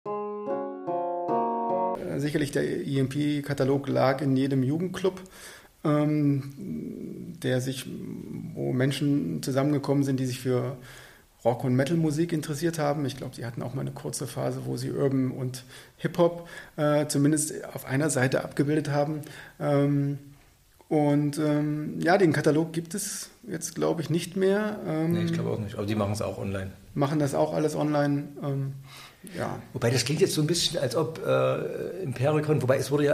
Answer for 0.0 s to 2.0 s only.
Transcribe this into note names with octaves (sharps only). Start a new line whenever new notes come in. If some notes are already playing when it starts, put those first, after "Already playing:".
G#3
C#4 F#4
F3
A#3 D#4 F#4
F#3